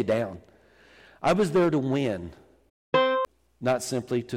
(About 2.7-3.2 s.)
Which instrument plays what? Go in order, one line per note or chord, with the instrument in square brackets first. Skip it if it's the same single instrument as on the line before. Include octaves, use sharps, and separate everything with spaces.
[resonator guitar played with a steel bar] C4 C5